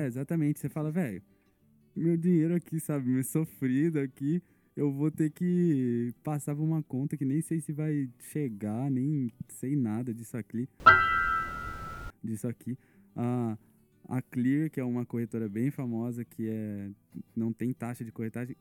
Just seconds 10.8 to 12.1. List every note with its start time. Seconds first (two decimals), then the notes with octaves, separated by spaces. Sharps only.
10.86 E6 F6 G6 B6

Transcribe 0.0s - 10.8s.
é exatamente. Você fala, velho, meu dinheiro aqui, sabe? Meu sofrido aqui, eu vou ter que passar por uma conta que nem sei se vai chegar, nem sei nada disso aqui.